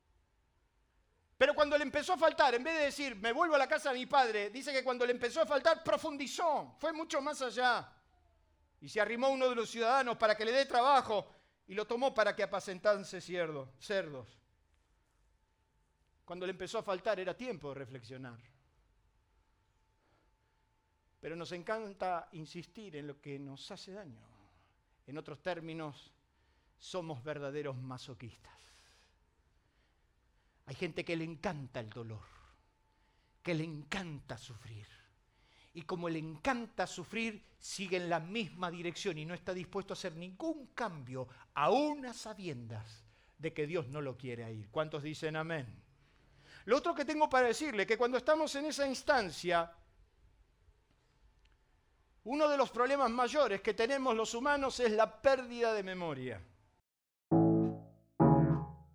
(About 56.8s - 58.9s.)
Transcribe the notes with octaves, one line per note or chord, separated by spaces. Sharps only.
A1 A2 E3
D#2 C#3 E3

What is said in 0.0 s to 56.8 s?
Pero cuando le empezó a faltar, en vez de decir, me vuelvo a la casa de mi padre, dice que cuando le empezó a faltar, profundizó, fue mucho más allá. Y se arrimó uno de los ciudadanos para que le dé trabajo y lo tomó para que apacentase cerdos. Cuando le empezó a faltar era tiempo de reflexionar. Pero nos encanta insistir en lo que nos hace daño. En otros términos, somos verdaderos masoquistas. Hay gente que le encanta el dolor, que le encanta sufrir. Y como le encanta sufrir, sigue en la misma dirección y no está dispuesto a hacer ningún cambio, aún a sabiendas de que Dios no lo quiere ir. ¿Cuántos dicen amén? Lo otro que tengo para decirle, que cuando estamos en esa instancia, Uno de los problemas mayores que tenemos los humanos es la pérdida de memoria.